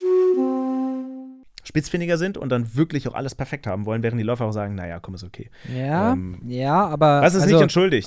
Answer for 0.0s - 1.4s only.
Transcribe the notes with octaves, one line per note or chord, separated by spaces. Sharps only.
F#4
C4